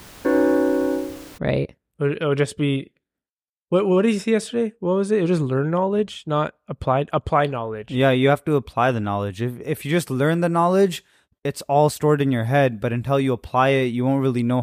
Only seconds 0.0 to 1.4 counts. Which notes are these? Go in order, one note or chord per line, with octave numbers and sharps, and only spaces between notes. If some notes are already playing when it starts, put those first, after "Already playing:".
C#4 D#4 F#4 B4 C#5